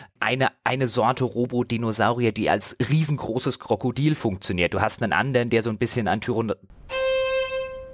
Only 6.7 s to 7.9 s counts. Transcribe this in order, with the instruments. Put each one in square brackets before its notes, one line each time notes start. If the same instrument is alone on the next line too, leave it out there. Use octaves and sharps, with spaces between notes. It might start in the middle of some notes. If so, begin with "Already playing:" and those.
[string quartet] C5